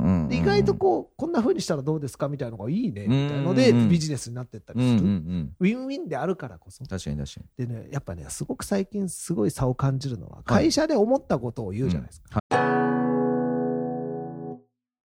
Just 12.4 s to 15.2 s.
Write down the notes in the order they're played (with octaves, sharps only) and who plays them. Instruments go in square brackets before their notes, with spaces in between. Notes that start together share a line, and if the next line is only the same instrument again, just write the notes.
[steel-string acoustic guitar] E2 C#3 B3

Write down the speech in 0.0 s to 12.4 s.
意外とこう、こんな風にしたらどうですかみたいなのがいいね、みたいなので、ビジネスになってったりする。ん。ウィンウィンであるからこそ。確かに確かに。でね、やっぱね、すごく最近すごい差を感じるのは、会社で思ったことを言うじゃないですか。